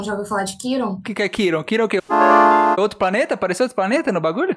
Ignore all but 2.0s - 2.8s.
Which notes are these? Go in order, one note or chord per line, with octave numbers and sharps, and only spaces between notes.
A3 D4 F4 G#4
C#5
D5
F5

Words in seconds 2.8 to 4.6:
Outro planeta? Apareceu outro planeta no bagulho?